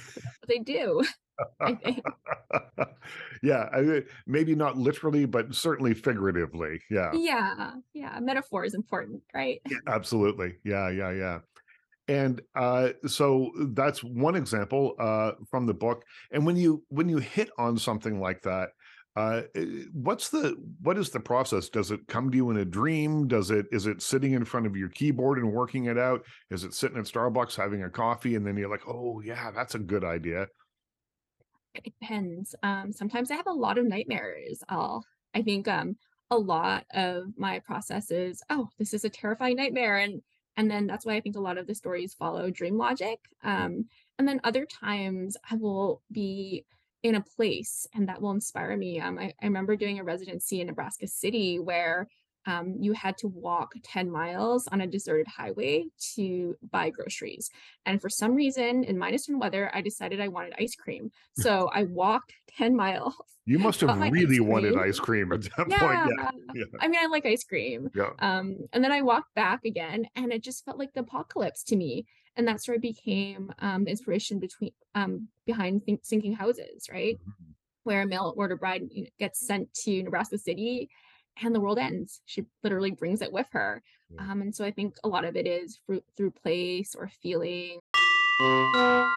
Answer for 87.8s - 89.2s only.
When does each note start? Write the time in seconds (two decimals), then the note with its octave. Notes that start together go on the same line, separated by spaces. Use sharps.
87.94 D6 B6 F7
88.40 C3 C6
88.74 B3 F6